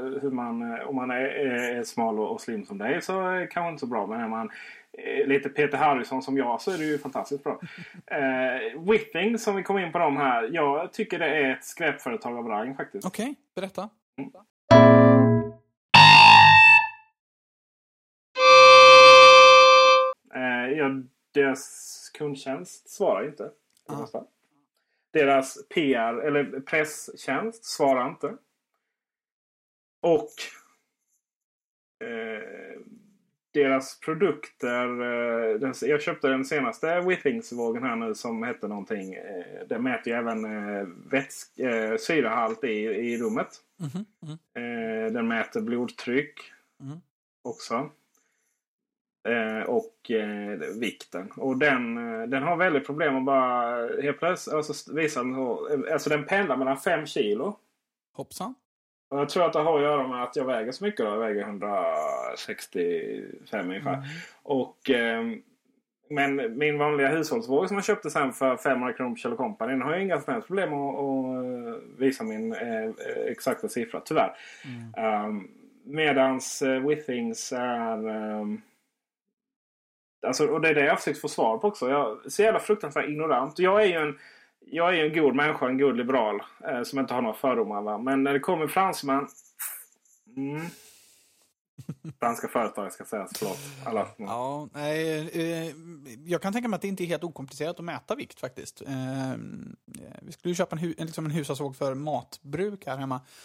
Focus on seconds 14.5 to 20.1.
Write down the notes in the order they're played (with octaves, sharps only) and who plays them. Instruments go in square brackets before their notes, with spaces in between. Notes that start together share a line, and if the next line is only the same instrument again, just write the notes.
[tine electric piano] A#2 A#3 G#4 [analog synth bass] C4 [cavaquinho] E4 [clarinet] D5
[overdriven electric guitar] A5 A#5
[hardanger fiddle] C5 D6